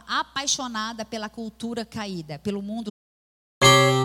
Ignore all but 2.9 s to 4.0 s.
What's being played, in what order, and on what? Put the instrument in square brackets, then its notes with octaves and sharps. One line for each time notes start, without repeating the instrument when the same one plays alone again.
[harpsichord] C3 G4 [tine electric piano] C#5 C7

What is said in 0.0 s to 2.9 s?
apaixonada pela cultura caída, pelo mundo